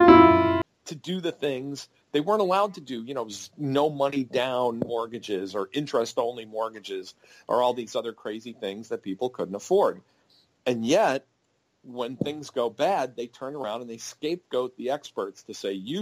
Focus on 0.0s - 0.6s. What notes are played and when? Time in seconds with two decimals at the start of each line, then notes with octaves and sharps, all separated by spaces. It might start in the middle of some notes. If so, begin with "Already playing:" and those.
Already playing: F4
0.08 E4